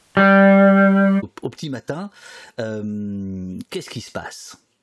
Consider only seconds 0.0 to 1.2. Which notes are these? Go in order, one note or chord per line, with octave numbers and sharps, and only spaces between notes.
G3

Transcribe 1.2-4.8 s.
au, petit matin. Euh, qu'est-ce qui se passe?